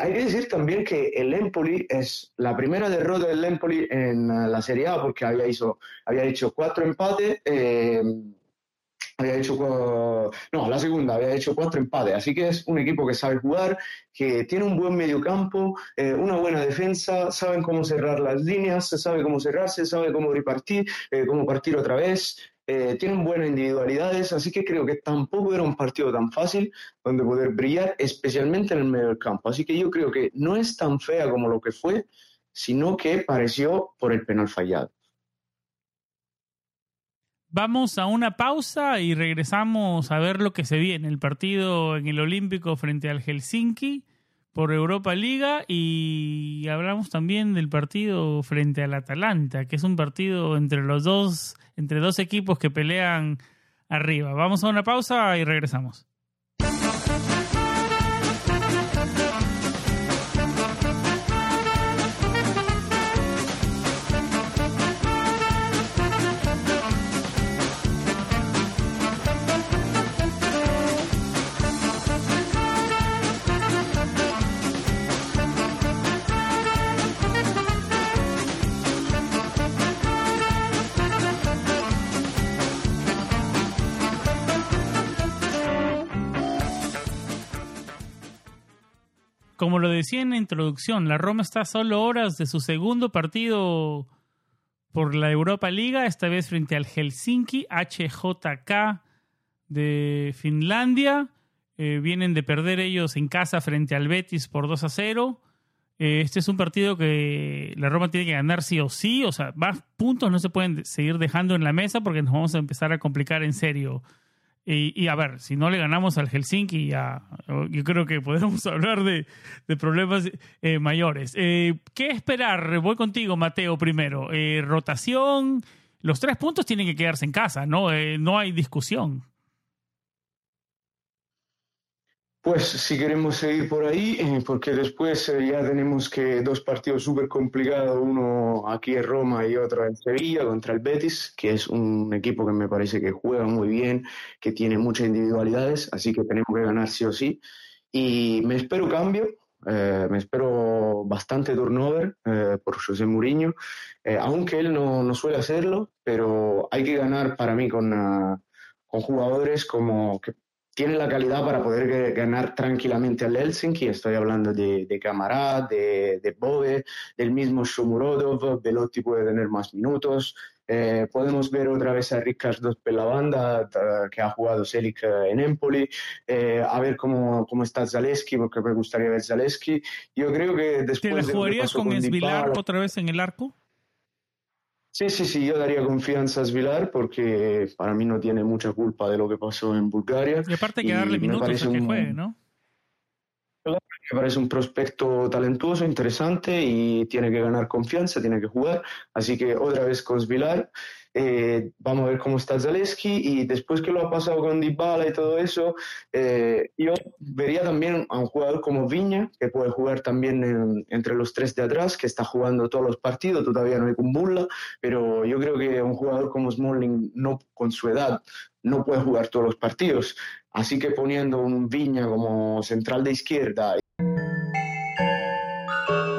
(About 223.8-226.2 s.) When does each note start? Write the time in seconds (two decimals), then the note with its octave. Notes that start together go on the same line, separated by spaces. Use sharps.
223.99 F3
224.16 D#3 A6
224.54 G5 C7 C#7 E7
224.96 F3 C#5 A5 G#6 A6 F7
225.68 D#6 F6 F#6 F7
225.86 E3 G#4 D5 C#6 E7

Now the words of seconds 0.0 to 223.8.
hay que decir también que el Empoli es la primera derrota del Empoli en la Serie A porque había, hizo, había hecho cuatro empates. Eh, había hecho no la segunda había hecho cuatro empates así que es un equipo que sabe jugar que tiene un buen mediocampo una buena defensa saben cómo cerrar las líneas sabe cómo cerrarse sabe cómo repartir cómo partir otra vez eh, tienen buenas individualidades, así que creo que tampoco era un partido tan fácil donde poder brillar, especialmente en el medio del campo. Así que yo creo que no es tan fea como lo que fue, sino que pareció por el penal fallado. Vamos a una pausa y regresamos a ver lo que se viene, el partido en el Olímpico frente al Helsinki por Europa Liga y hablamos también del partido frente al Atalanta, que es un partido entre los dos, entre dos equipos que pelean arriba. Vamos a una pausa y regresamos. Como lo decía en la introducción, la Roma está a solo horas de su segundo partido por la Europa Liga, esta vez frente al Helsinki HJK de Finlandia. Eh, vienen de perder ellos en casa frente al Betis por 2 a 0. Eh, este es un partido que la Roma tiene que ganar sí o sí, o sea, más puntos no se pueden seguir dejando en la mesa porque nos vamos a empezar a complicar en serio y, a ver, si no le ganamos al Helsinki, ya, yo creo que podemos hablar de, problemas eh, mayores. Eh, ¿Qué esperar? Voy contigo, Mateo, primero. Eh, rotación, los tres puntos tienen que quedarse en casa, ¿no? no hay discusión. Pues si queremos seguir por ahí, eh, porque después eh, ya tenemos que dos partidos súper complicados, uno aquí en Roma y otro en Sevilla contra el Betis, que es un equipo que me parece que juega muy bien, que tiene muchas individualidades, así que tenemos que ganar sí o sí. Y me espero cambio, eh, me espero bastante turnover por José Mourinho, aunque él no, no, suele hacerlo, pero hay que ganar para mí con, con jugadores como tiene la calidad para poder ganar tranquilamente al Helsinki. Estoy hablando de, de Camará, de, de Bove, del mismo Shomurodov. Velotti puede tener más minutos. Eh, podemos ver otra vez a Ricardo banda que ha jugado Selic eh, en Empoli, eh, a ver cómo, cómo está Zaleski, porque me gustaría ver Zaleski. Yo creo que después... ¿Te la jugarías con, con otra vez en el arco? Sí, sí, sí, yo daría confianza a Svilar porque para mí no tiene mucha culpa de lo que pasó en Bulgaria. Y aparte que darle minutos a que juegue, ¿no? Me parece un prospecto talentoso, interesante y tiene que ganar confianza, tiene que jugar. Así que otra vez con Svilar. Eh, vamos a ver cómo está Zaleski y después que lo ha pasado con Dybala y todo eso, eh, yo vería también a un jugador como Viña, que puede jugar también entre los tres de atrás, que está jugando todos los partidos, todavía no hay con pero yo creo que un jugador como Smalling, no, con su edad, no puede jugar todos los partidos. Así que poniendo un Viña como central de izquierda